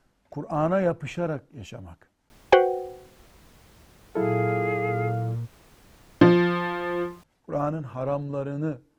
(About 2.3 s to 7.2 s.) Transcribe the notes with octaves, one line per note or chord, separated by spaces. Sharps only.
F#4 B4 C5 F#5 G5
A#2 F#3 E4 G#4 A4 F5
F3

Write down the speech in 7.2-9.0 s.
Kur'an'ın haramlarını